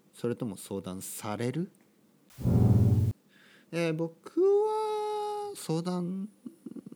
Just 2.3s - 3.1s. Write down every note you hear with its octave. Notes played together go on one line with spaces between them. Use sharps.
F1 A#1 E2 G2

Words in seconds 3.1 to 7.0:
えー、僕は相談